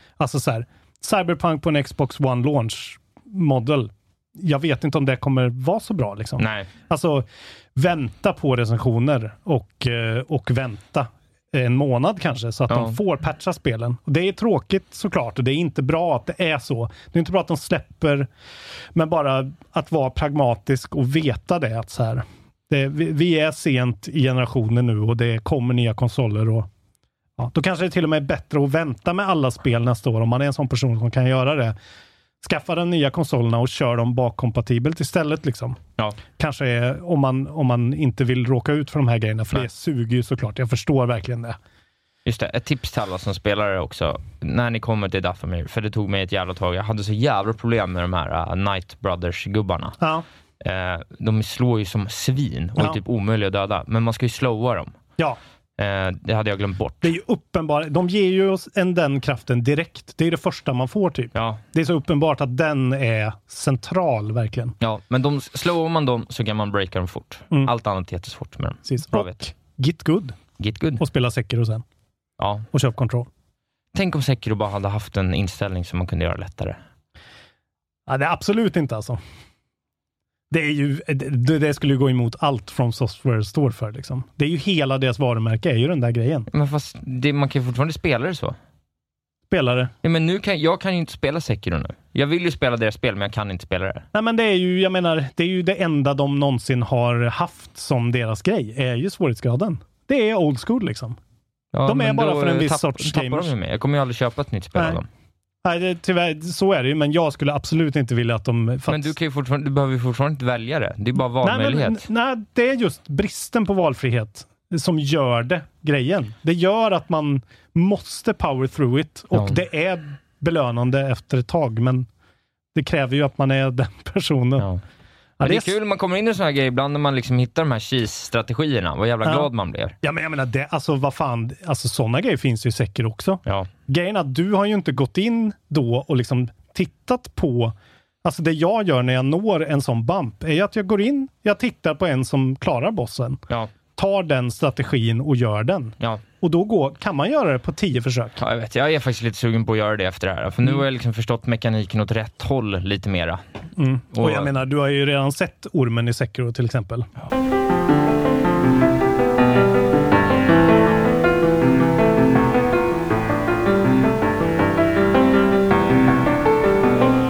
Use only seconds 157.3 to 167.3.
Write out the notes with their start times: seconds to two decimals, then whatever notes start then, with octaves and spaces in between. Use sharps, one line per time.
157.32 C4
157.52 G4
157.70 F3
157.89 D3
158.07 A3
158.25 C4
158.45 F3
158.63 C3
158.81 E4
159.01 G4
159.19 B3
159.38 B2
159.55 G3
159.74 B3
159.93 D3
160.12 G2
160.30 C4
160.49 E3
160.68 A3
160.87 E3
161.05 B3
161.24 F4
161.42 E3
161.61 C3
161.80 E3
161.98 A3
162.17 C3
162.35 E2
162.54 B3
162.73 F4
162.92 E3
163.10 A2
163.29 D4
163.48 F4
163.66 G3
163.84 C3
164.03 A3
164.22 G2
164.40 E3
164.59 G2
164.78 E4
164.96 G3
165.14 C4
165.33 G3
165.52 G3
165.71 E2
165.90 C3
166.08 E2
166.26 D4
166.45 A4
166.64 G3
166.83 B2
167.01 C4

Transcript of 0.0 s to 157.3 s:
Alltså så här, Cyberpunk på en Xbox One launch model. Jag vet inte om det kommer vara så bra. Liksom. Nej. Alltså, vänta på recensioner och, eh, och vänta en månad kanske så att Ja. de får patcha spelen. Och det är tråkigt såklart och det är inte bra att det är så. Det är inte bra att de släpper, men bara att vara pragmatisk och veta det. att så här, det, vi, vi är sent i generationen nu och det kommer nya konsoler. och ja, Då kanske det till och med är bättre att vänta med alla spel nästa år om man är en sån person som kan göra det. Skaffa de nya konsolerna och kör dem bakkompatibelt istället. Liksom Ja. kanske är om man, om man inte vill råka ut för de här grejerna. För Nej. det suger ju såklart. Jag förstår verkligen det. Just det, ett tips till alla som spelar det också. När ni kommer till Dathomir, för det tog mig ett jävla tag. Jag hade så jävla problem med de här uh, Night Brothers-gubbarna. Ja, Eh, de slår ju som svin och Ja. är typ omöjliga att döda, men man ska ju slowa dem. ja, det hade jag glömt bort. Det är ju uppenbart. De ger ju oss en, den kraften direkt. Det är det första man får typ. Ja, Det är så uppenbart att den är central verkligen. ja, men de, slår man dem så kan man breaka dem fort. Mm. Allt annat är jättesvårt med dem. Precis. Bra och vet. Git good Git good. och spela Sekiro sen. Ja. Och köp kontroll. Tänk om Sekiro bara hade haft en inställning som man kunde göra lättare. Ja, det är absolut inte alltså. Det, är ju, det, det skulle ju gå emot allt från Software står för. Liksom. Det är ju hela deras varumärke, är ju den där grejen. Men fast det, man kan ju fortfarande spela det så. Spelare. Ja, men nu kan, jag kan ju inte spela Sekiro nu. Jag vill ju spela deras spel, men jag kan inte spela det. Nej, men det är ju, jag menar, det är ju det enda de någonsin har haft som deras grej, är ju svårighetsgraden. Det är old school liksom. Ja, De är bara då för en viss tapp- sorts gamers. de mig. Jag kommer ju aldrig köpa ett nytt spel Nej. av dem. Nej, det, tyvärr, så är det ju, men jag skulle absolut inte vilja att de... för Men du, kan ju fortfarande, du behöver ju fortfarande inte välja det. Det är bara valmöjlighet. Nej, men, nej, det är just bristen på valfrihet som gör det grejen. Det gör att man måste power through it och Ja. det är belönande efter ett tag, men det kräver ju att man är den personen. Ja. Ja, det är kul man kommer in i såna här grejer ibland när man liksom hittar de här cheese-strategierna. Vad jävla Ja. glad man blir. Ja, men jag menar, det, alltså vad fan, alltså sådana grejer finns ju säkert också. Ja. Grejen är att du har ju inte gått in då och liksom tittat på Alltså det jag gör när jag når en sån bump är att jag går in, jag tittar på en som klarar bossen, Ja. tar den strategin och gör den. Ja. Och då går, kan man göra det på tio försök. ja, jag vet. Jag är faktiskt lite sugen på att göra det efter det här. För Mm. nu har jag liksom förstått mekaniken åt rätt håll lite mera. Och, Och- jag menar, du har ju redan sett ormen i Sekiro till exempel.